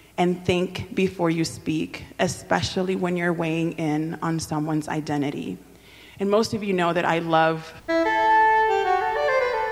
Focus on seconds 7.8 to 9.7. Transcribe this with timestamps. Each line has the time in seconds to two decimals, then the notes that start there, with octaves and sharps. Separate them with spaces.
7.89 E4
8.05 A4
8.70 G4
8.85 F#4
9.01 A4
9.16 D5
9.29 C5
9.40 B4
9.53 A4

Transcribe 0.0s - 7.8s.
and think before you speak, especially when you're weighing in on someone's identity. And most of you know that I love